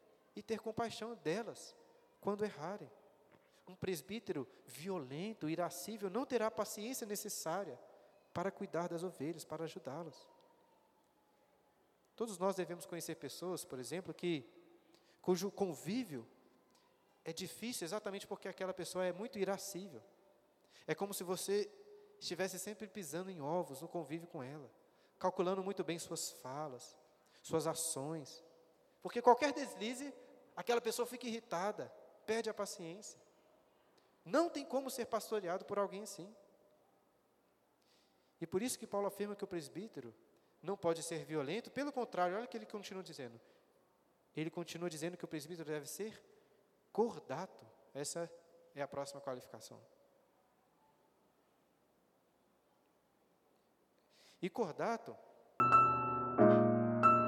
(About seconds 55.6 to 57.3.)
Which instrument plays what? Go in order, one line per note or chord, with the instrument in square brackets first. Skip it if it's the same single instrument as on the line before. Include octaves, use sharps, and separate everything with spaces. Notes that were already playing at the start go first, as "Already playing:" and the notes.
Already playing: [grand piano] B2 E6
E6
A#2 G#3 D#4
E6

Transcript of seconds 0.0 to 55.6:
e ter compaixão delas quando errarem. Um presbítero violento, irascível, não terá a paciência necessária para cuidar das ovelhas, para ajudá-las. Todos nós devemos conhecer pessoas, por exemplo, que cujo convívio é difícil exatamente porque aquela pessoa é muito irascível. É como se você estivesse sempre pisando em ovos no convívio com ela, calculando muito bem suas falas, suas ações. Porque qualquer deslize, aquela pessoa fica irritada, perde a paciência. Não tem como ser pastoreado por alguém assim. E por isso que Paulo afirma que o presbítero não pode ser violento, pelo contrário, olha o que ele continua dizendo ele continua dizendo que o presbítero deve ser cordato. Essa é a próxima qualificação. E cordato